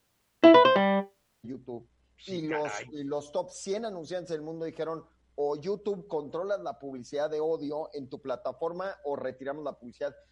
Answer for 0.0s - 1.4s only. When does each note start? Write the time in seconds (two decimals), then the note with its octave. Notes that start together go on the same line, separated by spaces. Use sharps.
0.44 E4
0.54 B4
0.65 C5
0.76 G3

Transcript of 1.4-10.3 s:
YouTube. y, los, y los top 100 anunciantes del mundo dijeron, o YouTube controlas la publicidad de odio en tu plataforma o retiramos la publicidad.